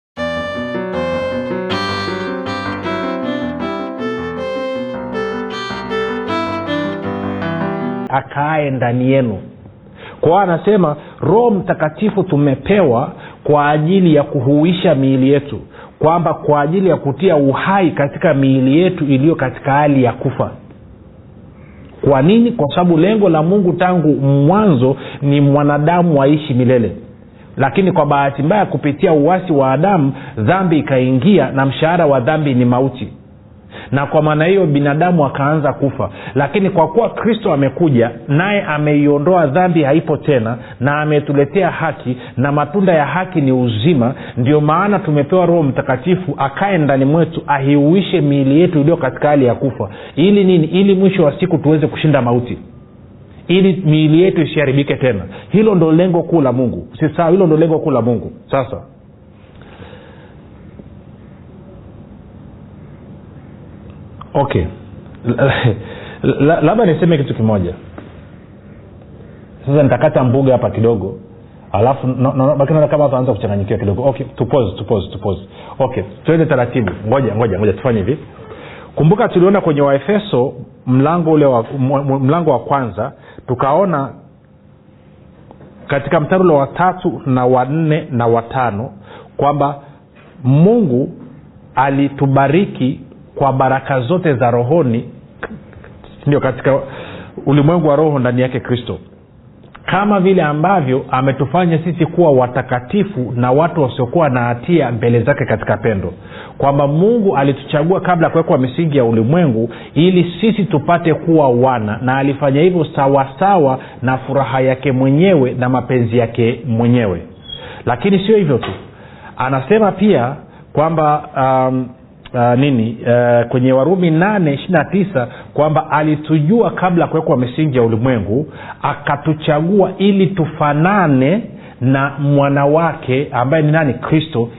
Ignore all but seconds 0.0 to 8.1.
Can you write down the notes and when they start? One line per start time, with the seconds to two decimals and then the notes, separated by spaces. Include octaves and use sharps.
0.17 E2 D5
0.36 F#1
0.55 B2
0.74 F#3
0.93 E2 C5
1.12 F#1
1.32 B2
1.50 F#3
1.69 G2 G4
1.88 G1
2.07 F#3
2.27 C4
2.46 G2 G4
2.65 G1
2.83 F#3 E4
3.03 C4
3.22 B2 D4
3.41 E2
3.60 G3 E4
3.79 C4
3.98 B2 A4
4.18 E2
4.36 G3 C5
4.55 C4
4.75 B2
4.94 C2
5.12 G3 A4
5.32 B3
5.51 B2 G4
5.70 C2
5.89 G3 A4
6.08 B3
6.27 G2 E4
6.46 G1
6.66 E3 D4
6.84 G3
7.03 G2 B3
7.23 G1
7.42 E3
7.61 G3
7.80 B2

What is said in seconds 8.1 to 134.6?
akaaye ndani yenu kwao anasema roho mtakatifu tumepewa kwa ajili ya kuhuisha miili yetu kwamba kwa ajili ya kutia uhai katika miili yetu iliyo katika hali ya kufa. Kwa nini? Kwa sababu lengo la mungu tangu mwanzo ni mwanadamu aishi milele. Lakini kwa bahati mbaya kupitia uwasi wa adamu dhambi ikaingia na mshahara wa dhambi ni mauti na kwa maana hiyo binadamu akaanza kufa. Lakini kwa kuwa kristo amekuja naye ameiondoa dhambi haipo tena na ametuletea haki na matunda ya haki ni uzima. Ndio maana tumepewa roho mtakatifu akae ndani mwetu ahiuishe miili yetu iliyo katika hali ya kufa. Ili nini? Ili mwisho wa siku tuweze kushinda mauti. Ili miili yetu isiharibike tena. Hilo ndo lengo kuu la mungu. Si hilo ndo lengo kuu la mungu. Sasa okay. Labda niseme kitu kimoja. Sasa nitakata mbuga hapa kidogo. Alafu naona kama watu kuchanganyikiwa kidogo. Okay tupose tupose tupose okay tuende taratibu. Ngoja ngoja ngoja tufanye hivi. Kumbuka tuliona kwenye waefeso mlango ule wa mlango wa kwanza tukaona katika mstari ule wa tatu na wanne na watano kwamba mungu alitubariki kwa baraka zote za rohoni ndio katika ulimwengu wa roho ndani yake kristo. Kama vile ambavyo ametufanya sisi kuwa watakatifu na watu wasiokuwa na hatia mbele zake katika pendo. Kwamba mungu alituchagua kabla ya kuwekwa misingi ya ulimwengu ili sisi tupate kuwa wana na alifanya hivyo sawasawa na furaha yake mwenyewe na mapenzi yake mwenyewe. Lakini sio hivyo tu. Anasema pia kwamba um, uh, nini? Uh, kwenye warumi nane ishiri tisa kwamba alitujua kabla ya kuwekwa misingi ya ulimwengu akatuchagua ili tufanane na mwanawake ambaye ni nani? Kristo